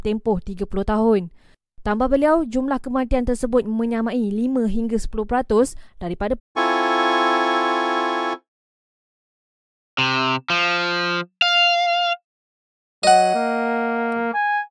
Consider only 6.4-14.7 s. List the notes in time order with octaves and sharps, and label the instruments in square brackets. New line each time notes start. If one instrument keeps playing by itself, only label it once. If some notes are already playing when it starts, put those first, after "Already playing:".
[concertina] C4 E4 F4 A4 G#5 C#6
[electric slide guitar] C3
F3
F5
[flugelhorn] F#3 [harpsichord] D#5 F#5
[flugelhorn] A#3
G#5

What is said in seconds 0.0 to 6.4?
tempoh 30 tahun. Tambah beliau, jumlah kematian tersebut menyamai 5 hingga 10% daripada